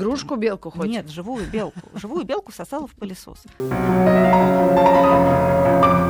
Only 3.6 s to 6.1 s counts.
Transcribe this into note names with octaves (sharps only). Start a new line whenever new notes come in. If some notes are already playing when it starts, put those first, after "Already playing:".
Already playing: C3
B1
F#3
B1 D#5
E5
F#3 F5
A#5
C#3
F3
C#3 A5
A#5
C#3 B5
D#6
F1
C#3
C#3
F2
F2 D6